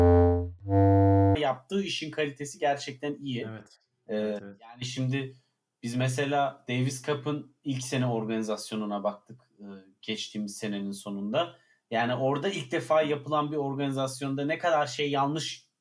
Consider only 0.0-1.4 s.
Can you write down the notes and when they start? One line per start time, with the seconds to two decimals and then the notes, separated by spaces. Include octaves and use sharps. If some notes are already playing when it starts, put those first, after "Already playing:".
Already playing: F2
0.62 G2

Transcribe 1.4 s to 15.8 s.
yaptığı işin kalitesi gerçekten iyi. Evet. E, evet, evet. Yani şimdi biz mesela Davis Cup'ın ilk sene organizasyonuna baktık e, geçtiğimiz senenin sonunda. Yani orada ilk defa yapılan bir organizasyonda ne kadar şey yanlış